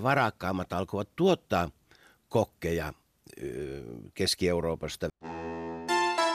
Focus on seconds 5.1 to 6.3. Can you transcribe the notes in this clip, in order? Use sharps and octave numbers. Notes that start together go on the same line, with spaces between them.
E2
F4 A5
E4 E5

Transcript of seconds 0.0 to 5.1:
varakkaammat alkoivat tuottaa kokkeja Keski-Euroopasta